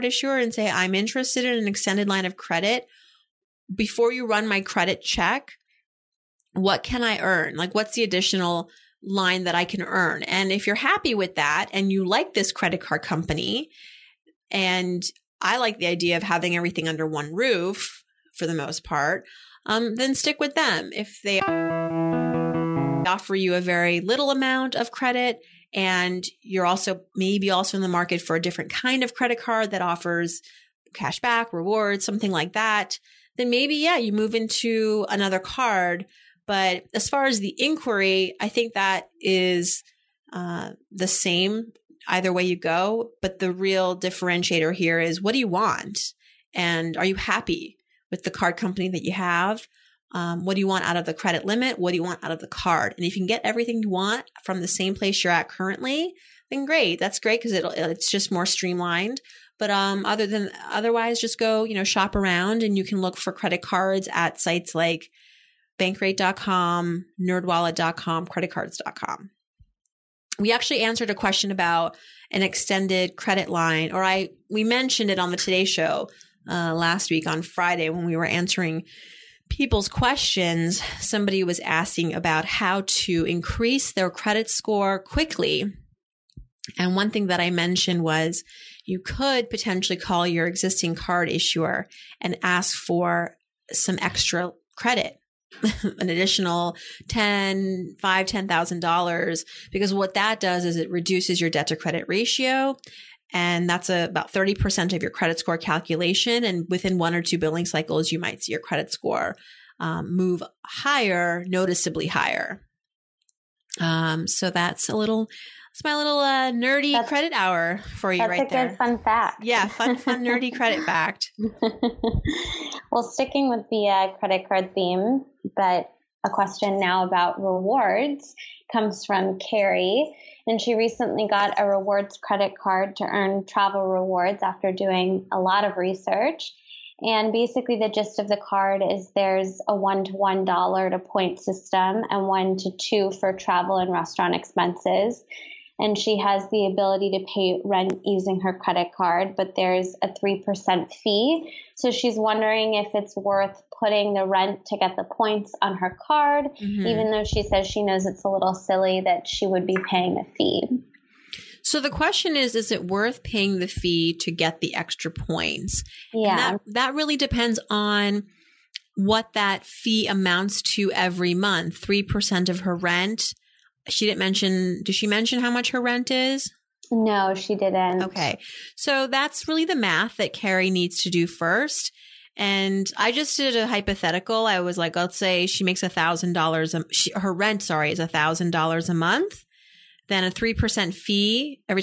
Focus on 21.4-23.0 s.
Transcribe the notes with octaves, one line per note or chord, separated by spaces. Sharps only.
G4
E3 E4
E3
E3
B3
E3
E3
C#3